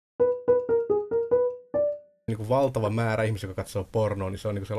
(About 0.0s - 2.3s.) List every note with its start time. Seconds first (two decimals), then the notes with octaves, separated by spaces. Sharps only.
0.20 B4
0.48 B4
0.69 A#4
0.90 G#4
1.11 A#4
1.31 B4
1.74 D5